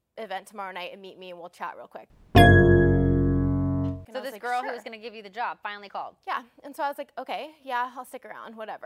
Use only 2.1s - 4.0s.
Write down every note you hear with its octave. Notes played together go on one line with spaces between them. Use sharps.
G1 F#2 C#3 F4 G#6